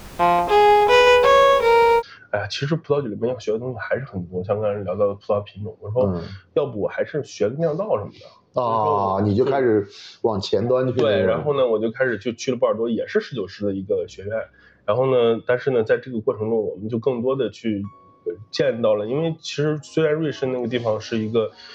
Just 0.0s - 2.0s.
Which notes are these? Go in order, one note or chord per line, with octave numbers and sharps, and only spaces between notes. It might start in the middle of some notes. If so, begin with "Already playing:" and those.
F3
G#4
B4
C#5
A#4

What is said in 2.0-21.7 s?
哎呀，其实葡萄酒里面要学的东西还是很多。像刚才聊到的葡萄品种，我说要不我还是学个酿造什么的啊，你就开始往前端去。对，然后呢，我就开始就去了波尔多，也是侍酒师的一个学院。然后呢，但是呢，在这个过程中，我们就更多的去。见到了，因为其实虽然瑞士那个地方是一个。